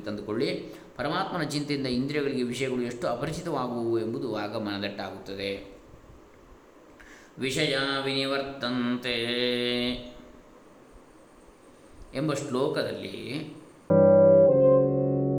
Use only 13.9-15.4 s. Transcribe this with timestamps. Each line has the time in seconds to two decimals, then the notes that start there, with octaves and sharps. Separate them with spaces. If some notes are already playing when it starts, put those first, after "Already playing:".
Already playing: G2 E3 G3 C#5
14.48 C#2 C#3 F#3 C5
14.82 C5